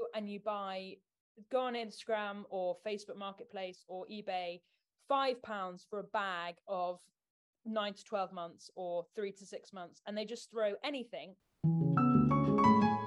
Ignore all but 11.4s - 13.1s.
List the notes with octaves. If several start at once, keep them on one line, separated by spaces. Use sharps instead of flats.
E3
C#3
B3 E6
D2
C#4 C#6
G#3
C#6
A2 B5
A2 G#5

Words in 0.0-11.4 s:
and you buy, go on Instagram or Facebook Marketplace or eBay, five pounds for a bag of nine to 12 months or three to six months, and they just throw anything.